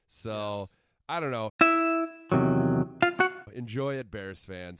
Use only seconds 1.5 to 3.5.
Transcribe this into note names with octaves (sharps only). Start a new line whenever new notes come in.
E4 E5
E2 C3 D#3 F#3
F4 F5
F#4 F#5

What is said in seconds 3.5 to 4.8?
Enjoy it, Bears fans.